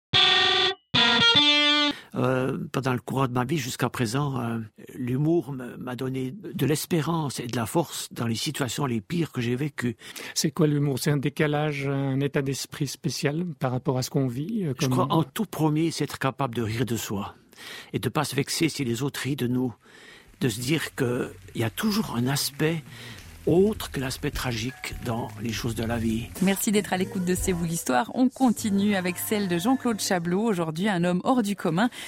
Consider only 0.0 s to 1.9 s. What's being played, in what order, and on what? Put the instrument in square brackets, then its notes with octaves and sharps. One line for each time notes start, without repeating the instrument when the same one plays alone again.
[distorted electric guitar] F#4 G4
A#3 B3
A#4
D4